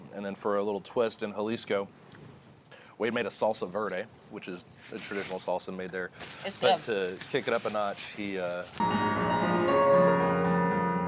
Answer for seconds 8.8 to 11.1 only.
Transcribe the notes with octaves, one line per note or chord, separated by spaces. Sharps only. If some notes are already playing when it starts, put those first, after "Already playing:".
Already playing: A#1 G#2 A#5
G#2 A#5
A#1
A#5
F3
C#3 C#5
F2
A#4
F2
F2
F2